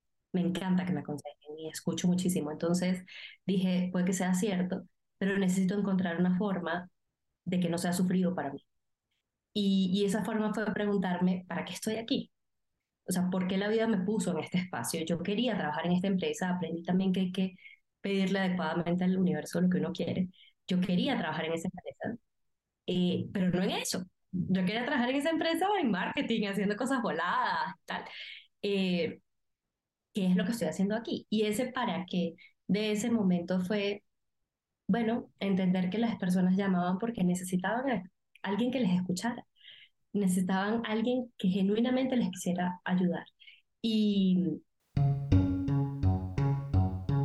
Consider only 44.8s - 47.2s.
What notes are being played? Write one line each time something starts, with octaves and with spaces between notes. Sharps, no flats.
C#3
F#2 C#4
C#3
F#2
C#3
F#2
C#3